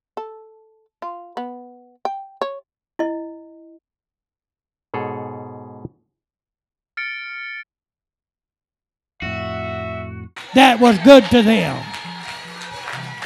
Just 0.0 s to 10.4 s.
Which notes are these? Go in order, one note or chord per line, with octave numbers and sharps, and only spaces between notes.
A4
F4
B3
G5
C#5
E4 D#5
G#2 B2 G#4 A4 C#5
F6 A6 C#7 D7
F2 A2 F#4 E5